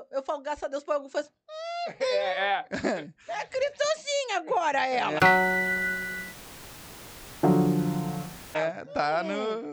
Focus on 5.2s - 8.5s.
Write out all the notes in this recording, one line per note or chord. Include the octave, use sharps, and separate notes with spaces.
F#3 F#6 B6
D3 F3 F#3